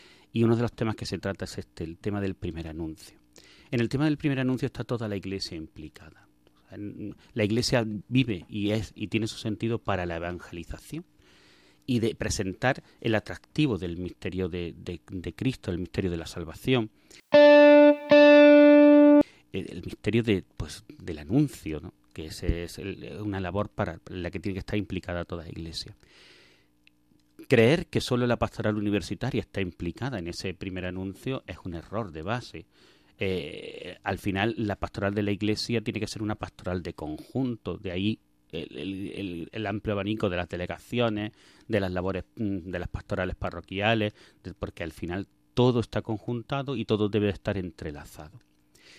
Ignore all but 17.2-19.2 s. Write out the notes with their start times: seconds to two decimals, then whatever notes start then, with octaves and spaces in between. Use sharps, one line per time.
17.34 D4
18.11 D4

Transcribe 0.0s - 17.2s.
y uno de los temas que se trata es este, el tema del primer anuncio. En el tema del primer anuncio está toda la iglesia implicada. La iglesia vive y es y tiene su sentido para la evangelización y de presentar el atractivo del misterio de, Cristo, el misterio de la salvación,